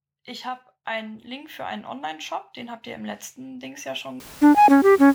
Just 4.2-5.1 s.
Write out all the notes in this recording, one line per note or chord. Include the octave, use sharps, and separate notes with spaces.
D4
G#5
C#4
G4
C#4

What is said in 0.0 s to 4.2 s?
Ich habe einen Link für einen Online-Shop, den habt ihr im letzten Dings ja schon